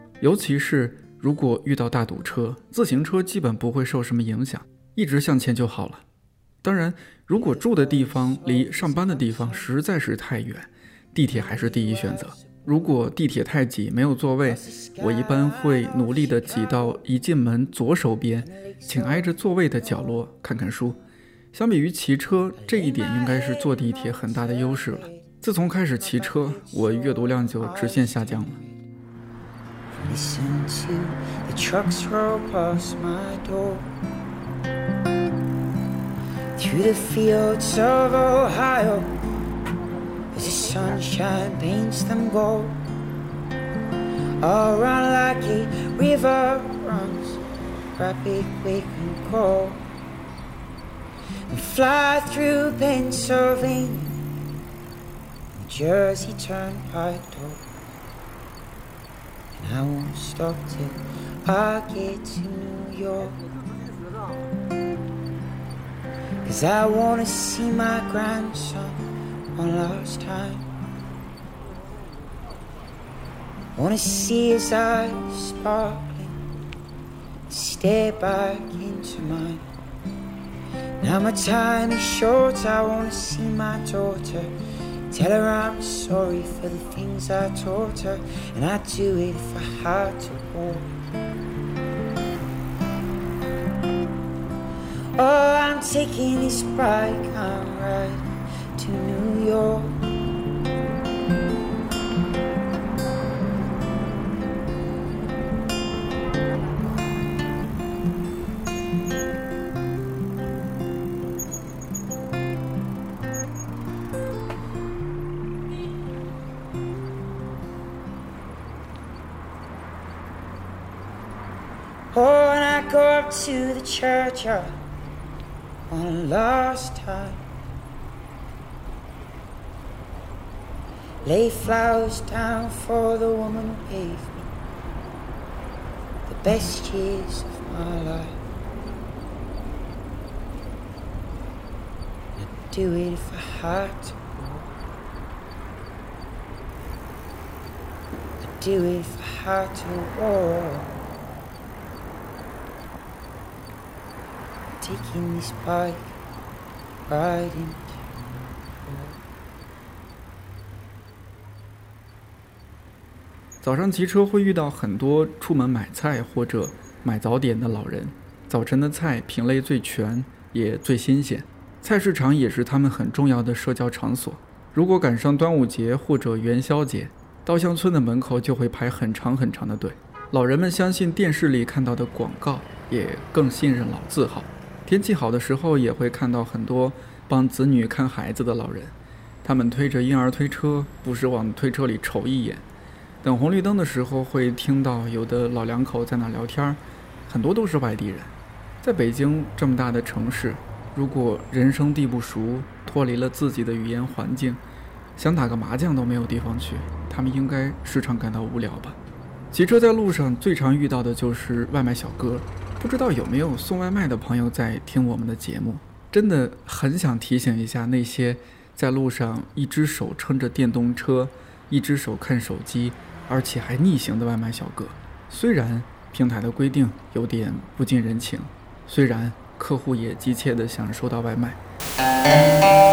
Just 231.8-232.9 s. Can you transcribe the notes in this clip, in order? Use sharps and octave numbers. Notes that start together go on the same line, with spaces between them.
C3
D3
D#3
G3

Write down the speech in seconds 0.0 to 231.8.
尤其是如果遇到大堵车，自行车基本不会受什么影响，一直向前就好了。当然，如果住的地方离上班的地方实在是太远，地铁还是第一选择。如果地铁太挤没有座位，我一般会努力的挤到一进门左手边，请挨着座位的角落看看书。相比于骑车，这一点应该是坐地铁很大的优势了。自从开始骑车，我阅读量就直线下降了。The sunshine paints them gold. Like a river runs, rapid, quick, and cold. And fly through Pennsylvania, Jersey Turnpike door. And I won't stop till I get to New York. Cause I wanna see my grandson one last time. Wanna see his eyes sparkling, stare back into mine. Now my time is short, I wanna see my daughter. Tell her I'm sorry for the things I taught her, and I'd do it if I had to walk. Oh, I'm taking this bike, I'm riding to New York. Oh, and I go up to the churchyard one last time. Lay flowers down for the woman who paved me the best years of my life. I'd do it if I had to. I'd do it if I had to walk. taking this bike right 早上骑车会遇到很多出门买菜或者买早点的老人。早晨的菜品类最全，也最新鲜。菜市场也是他们很重要的社交场所。如果赶上端午节或者元宵节，稻香村的门口就会排很长很长的队。老人们相信电视里看到的广告，也更信任老字号。天气好的时候，也会看到很多帮子女看孩子的老人，他们推着婴儿推车，不时往推车里瞅一眼。等红绿灯的时候，会听到有的老两口在那聊天，很多都是外地人。在北京这么大的城市，如果人生地不熟，脱离了自己的语言环境，想打个麻将都没有地方去，他们应该时常感到无聊吧？骑车在路上最常遇到的就是外卖小哥，不知道有没有送外卖的朋友在听我们的节目？真的很想提醒一下那些在路上一只手撑着电动车，一只手看手机，而且还逆行的外卖小哥。虽然平台的规定有点不近人情。虽然客户也急切地想收到外卖，